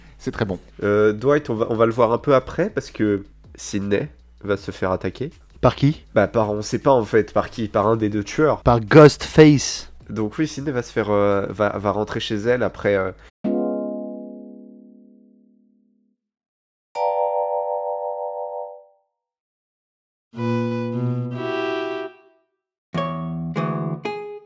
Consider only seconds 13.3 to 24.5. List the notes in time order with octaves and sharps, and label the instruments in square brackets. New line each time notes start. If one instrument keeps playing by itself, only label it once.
[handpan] G#3 B3 C#4 F4
[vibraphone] B4 D5 F5 G5 A5 A#5
[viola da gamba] A#2 B4
B2
E4 F#4 G4
[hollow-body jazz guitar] E2 C#5
D2 E3 G#3
G#4